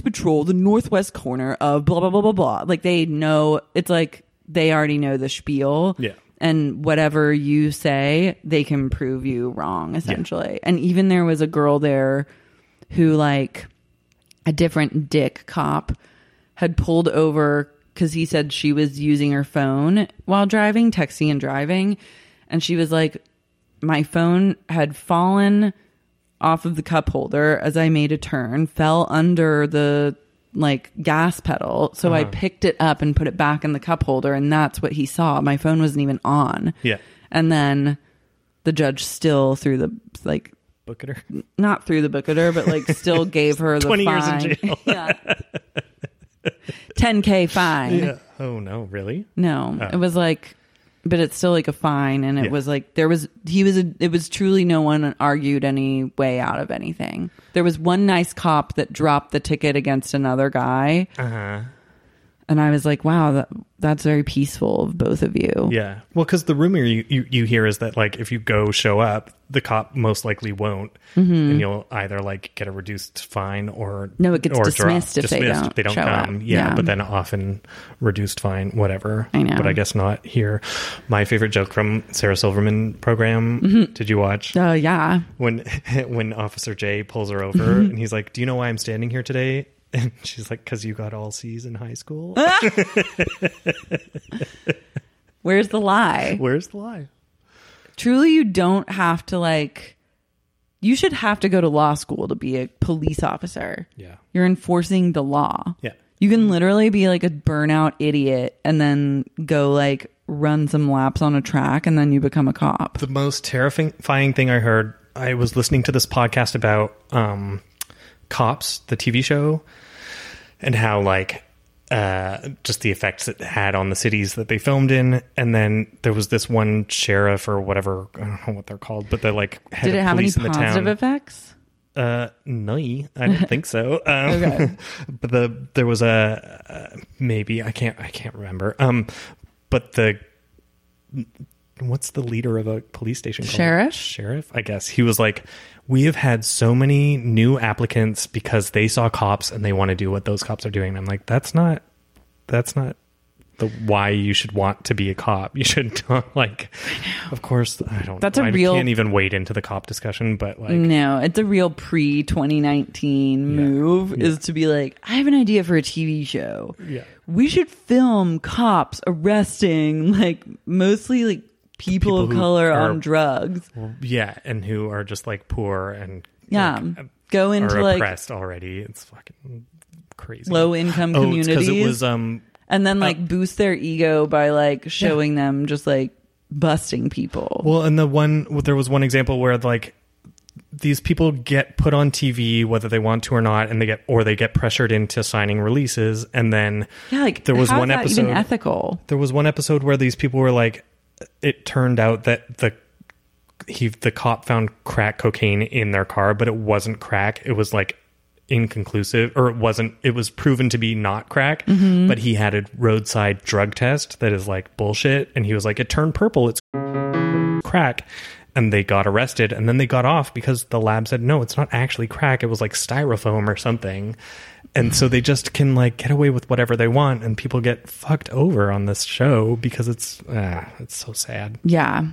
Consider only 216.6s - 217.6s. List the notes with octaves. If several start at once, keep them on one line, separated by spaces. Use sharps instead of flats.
C#3
C#3
E3
E3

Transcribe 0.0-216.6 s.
to patrol the northwest corner of blah blah blah blah blah. Like they know it's like they already know the spiel. Yeah. And whatever you say, they can prove you wrong essentially. And even there was a girl there who like a different dick cop had pulled over because he said she was using her phone while driving, texting and driving. And she was like, My phone had fallen off of the cup holder as I made a turn, fell under the like gas pedal. So I uh-huh. picked it up and put it back in the cup holder. And that's what he saw. My phone wasn't even on. Yeah. And then the judge still threw the like her. not through the book at her, but like still gave her the 20 years in jail. yeah. 10k fine. Yeah. Oh no, really? No, Oh. it was like, but it's still like a fine, and it Yeah. was like there was he was a, it was truly no one argued any way out of anything. There was one nice cop that dropped the ticket against another guy, Uh huh. And I was like, wow, that that's very peaceful of both of you. Yeah. Well, because the rumor you, you you hear is that like if you go show up, the cop most likely won't, and you'll either like get a reduced fine or Mm-hmm. No, it gets or dismissed if they Dismissed. don't show come. up. Yeah, Yeah. but then often reduced fine, whatever. I know. but I guess not here. My favorite joke from Sarah Silverman program. Mm-hmm. Did you watch? Uh, yeah. when when Officer J pulls her Mm-hmm. over and he's like, "Do you know why I'm standing here today?" And she's like, "Cause you got all C's in high school." Where's the lie? Where's the lie? truly you don't have to like you should have to go to law school to be a police officer Yeah. you're enforcing the law Yeah. you can literally be like a burnout idiot and then go like run some laps on a track and then you become a cop The most terrifying thing I heard. I was listening to this podcast about um, Cops, the TV show, and how like uh, just the effects it had on the cities that they filmed in. And then there was this one sheriff or whatever I don't know what they're called, but they're like head did it of have any police in the positive town. effects Uh, no, I don't think so. Um, Okay. but the there was a uh, maybe I can't I can't remember. Um, but the what's the leader of a police station? called? Sheriff? Sheriff, I guess he was like, we have had so many new applicants because they saw cops and they want to do what those cops are doing. And I'm like, that's not that's not the why you should want to be a cop. You should not like. Of course, I don't. That's a I real- can't even wade into the cop discussion, but like. no it's a real pre 2019 move is to be like i have an idea for a tv show Yeah. we should film cops arresting like mostly like people, People of color are- on drugs Yeah, and who are just like poor and Yeah. like, Go are into like oppressed already. It's fucking crazy. low income oh, communities it was um and then like boost their ego by like showing them just like busting people. well, and the one there was one example where like these people get put on TV whether they want to or not, and they get or they get pressured into signing releases, and then yeah, like there was how is one that episode even ethical. there was one episode where these people were like it turned out that the he the cop found crack cocaine in their car but it wasn't crack. It was like inconclusive or it wasn't it was proven to be not crack Mm-hmm. but he had a roadside drug test that is like bullshit. And he was like it turned purple. It's